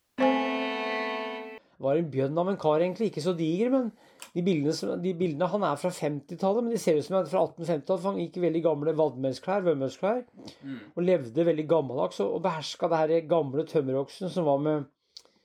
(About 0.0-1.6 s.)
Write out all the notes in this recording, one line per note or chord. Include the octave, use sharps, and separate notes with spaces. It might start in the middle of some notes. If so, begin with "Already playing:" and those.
A3 B3 C4 C5 G#5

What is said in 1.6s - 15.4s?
var en bjønn av en kar, egentlig. Ikke så diger, men de bildene, som- de bildene Han er fra 50-tallet, men de ser ut som han er fra 1850-tallet. For han gikk i veldig gamle vadmelsklær, vømmelsklær, Mm. og levde veldig gammeldags og, og beherska det her gamle tømmeroksen som var med